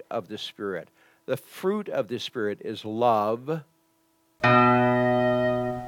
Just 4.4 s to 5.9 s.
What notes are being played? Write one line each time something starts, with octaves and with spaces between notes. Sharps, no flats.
B2 D#5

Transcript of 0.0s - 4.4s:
of the Spirit. The fruit of the Spirit is love,